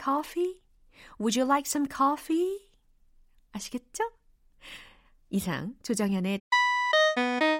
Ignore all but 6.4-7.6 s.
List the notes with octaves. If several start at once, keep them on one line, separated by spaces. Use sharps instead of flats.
B5
D#5
B3
D#4